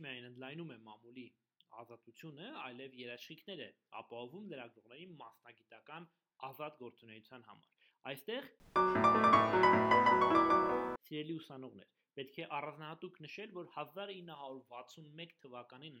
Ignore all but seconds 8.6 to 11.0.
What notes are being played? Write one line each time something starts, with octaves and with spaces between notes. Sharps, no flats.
F#3 D6
A2
D6
A3
D6
A2 C#6
F#3
B5
A2
B3 B5
F#3 B5
C#6
E4 D6
F#3 D6
B3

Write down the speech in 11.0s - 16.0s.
սիրելի ուսանողներ, պետք է առանձնահատուկ նշել, որ 1961 թվականին